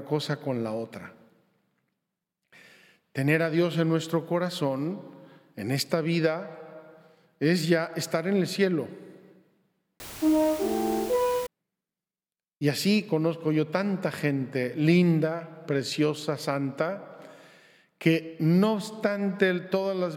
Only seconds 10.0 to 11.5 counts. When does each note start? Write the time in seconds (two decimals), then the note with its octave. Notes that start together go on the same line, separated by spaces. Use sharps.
10.22 D#4
10.60 A3 E4 F4 G4
11.10 B4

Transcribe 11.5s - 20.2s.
Y así conozco yo tanta gente linda, preciosa, santa, que no obstante todas las